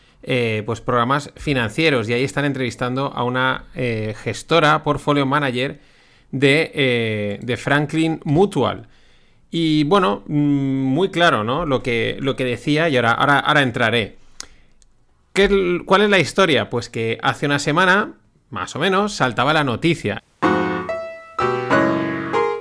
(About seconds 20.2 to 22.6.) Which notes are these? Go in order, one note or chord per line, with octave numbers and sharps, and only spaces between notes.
F2 G#2 F#4
E5
B2 G4 E6
C#2 F#2 A2 C#5 D#5 F#6
G#4 A#4 C6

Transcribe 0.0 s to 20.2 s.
eh, pues programas financieros y ahí están entrevistando a una eh, gestora, portfolio manager de, eh, de, Franklin Mutual. Y bueno, mm, muy claro, ¿no? Lo que, lo que decía y ahora, ahora, ahora entraré. ¿Qué, ¿Cuál es la historia? Pues que hace una semana más o menos, saltaba la noticia.